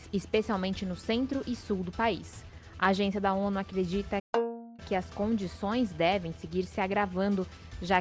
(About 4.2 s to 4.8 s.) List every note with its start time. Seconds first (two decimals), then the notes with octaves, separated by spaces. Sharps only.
4.34 A#3